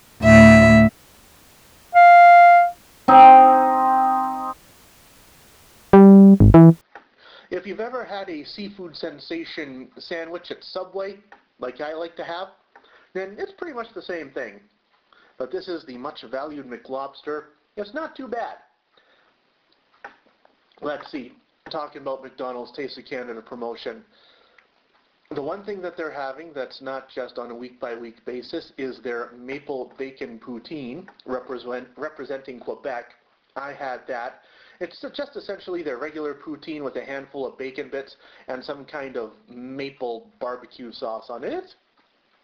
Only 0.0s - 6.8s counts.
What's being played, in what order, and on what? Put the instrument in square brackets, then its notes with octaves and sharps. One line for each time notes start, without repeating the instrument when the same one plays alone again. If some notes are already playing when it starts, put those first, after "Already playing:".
[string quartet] D2 A2 E5
[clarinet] F5
[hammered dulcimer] C4 D#4
[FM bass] G3
G#1
E3